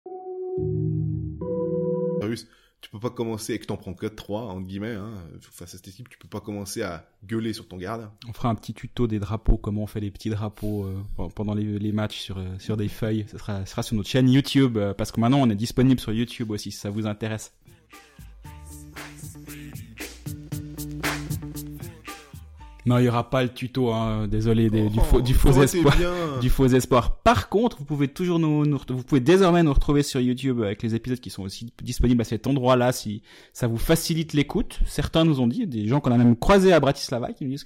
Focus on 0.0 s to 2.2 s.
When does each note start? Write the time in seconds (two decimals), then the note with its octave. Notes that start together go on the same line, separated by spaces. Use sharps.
0.06 F#4
0.57 D#2 A2 D#3
1.41 E3 F#3 B4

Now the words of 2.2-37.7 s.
Russes, tu peux pas commencer et que t'en prends que 3 entre guillemets hein, face à cette équipe tu peux pas commencer à gueuler sur ton garde on fera un petit tuto des drapeaux comment on fait les petits drapeaux euh, pendant les, les, matchs sur euh, sur des feuilles. Ça sera, ça sera sur notre chaîne YouTube euh, parce que maintenant on est disponible sur YouTube aussi si ça vous intéresse Non, il y aura pas le tuto, hein, désolé, du faux, du faux espoir, du faux espoir. Par contre, vous pouvez toujours nous, nous, vous pouvez désormais nous retrouver sur YouTube avec les épisodes qui sont aussi disponibles à cet endroit-là si ça vous facilite l'écoute. Certains nous ont dit, des gens qu'on a même croisés à Bratislava qui nous disent